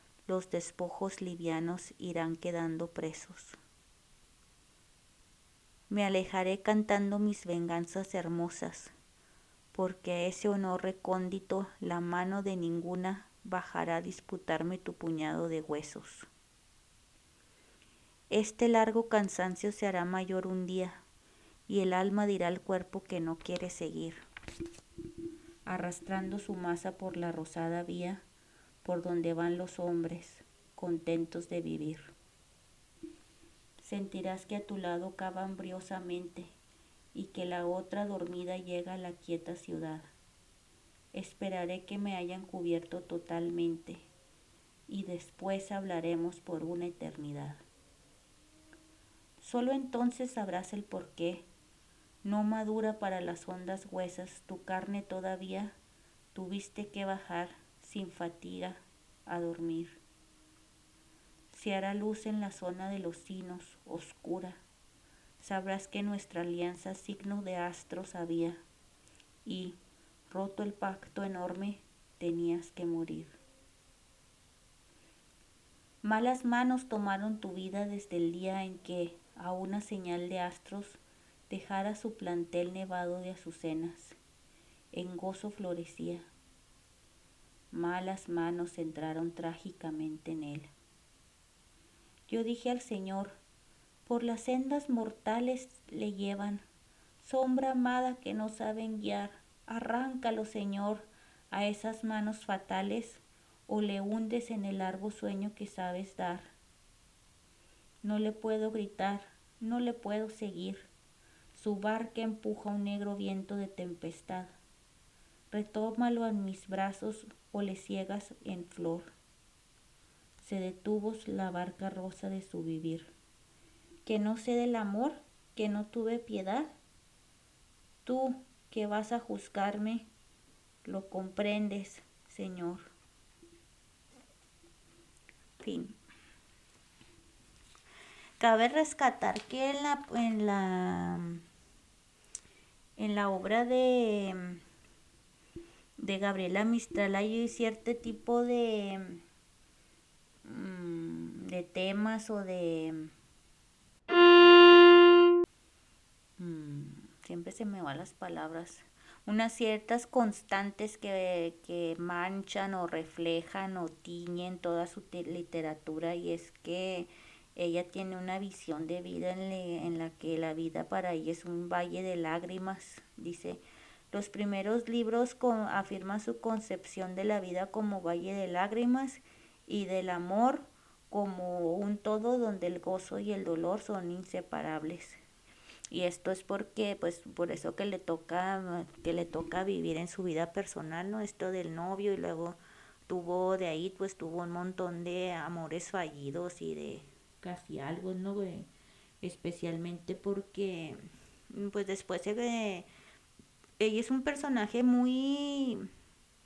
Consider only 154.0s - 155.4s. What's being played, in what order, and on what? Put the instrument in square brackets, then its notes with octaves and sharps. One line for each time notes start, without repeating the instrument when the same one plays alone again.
[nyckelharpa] F4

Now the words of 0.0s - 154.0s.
los despojos livianos irán quedando presos. Me alejaré cantando mis venganzas hermosas, porque a ese honor recóndito la mano de ninguna bajará a disputarme tu puñado de huesos. Este largo cansancio se hará mayor un día, y el alma dirá al cuerpo que no quiere seguir. Arrastrando su masa por la rosada vía, por donde van los hombres, contentos de vivir. Sentirás que a tu lado cava hambriosamente y que la otra dormida llega a la quieta ciudad. Esperaré que me hayan cubierto totalmente y después hablaremos por una eternidad. Solo entonces sabrás el por qué. No madura para las hondas huesas, tu carne todavía tuviste que bajar sin fatiga a dormir. Se hará luz en la zona de los sinos, oscura. Sabrás que nuestra alianza signo de astros había y, roto el pacto enorme, tenías que morir. Malas manos tomaron tu vida desde el día en que, a una señal de astros, dejara su plantel nevado de azucenas. En gozo florecía. Malas manos entraron trágicamente en él. Yo dije al Señor, por las sendas mortales le llevan, sombra amada que no saben guiar, arráncalo, Señor, a esas manos fatales, o le hundes en el largo sueño que sabes dar. No le puedo gritar, no le puedo seguir. Su barca empuja un negro viento de tempestad. Retómalo en mis brazos o le ciegas en flor. Se detuvo la barca rosa de su vivir. Que no sé del amor, que no tuve piedad. Tú que vas a juzgarme, lo comprendes, Señor. Fin. Cabe rescatar que en la, en la, en la obra de, de Gabriela Mistral hay cierto tipo de, mm, de temas o de...